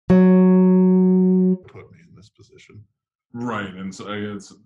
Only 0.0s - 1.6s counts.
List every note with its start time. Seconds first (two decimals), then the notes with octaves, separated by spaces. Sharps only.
0.10 F#3